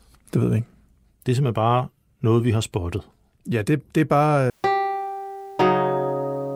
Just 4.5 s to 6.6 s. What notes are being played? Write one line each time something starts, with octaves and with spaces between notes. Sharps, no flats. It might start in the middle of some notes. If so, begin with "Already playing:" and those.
G4
C#3 F#3 D#4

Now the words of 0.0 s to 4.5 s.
det ved vi ikke. Det er simpelthen bare noget, vi har spottet, Ja, det, det er bare...